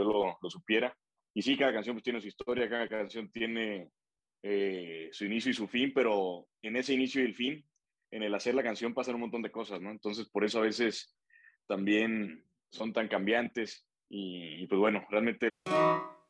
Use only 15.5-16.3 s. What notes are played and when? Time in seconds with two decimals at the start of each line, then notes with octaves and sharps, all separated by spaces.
15.66 F#3
15.71 D#4
15.75 E3